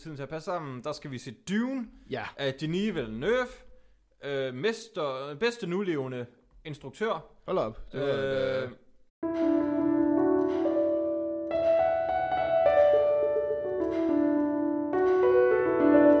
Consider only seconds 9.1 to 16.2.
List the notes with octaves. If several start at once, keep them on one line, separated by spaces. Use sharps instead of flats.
E4
D4
E4
D4
E4
F#4
E4
D5
E5
F#5
F#5
F#5
E5
D5
A4
A4
A4
A4
F#4
E4
D4
E4
F#4
B4
A4
E4
D4
D5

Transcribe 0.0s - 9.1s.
tiden til at passe sammen. Der skal vi se Dune Ja, af Denis Villeneuve, øh, mester, bedste nulevende instruktør, hold op. Det var, øh,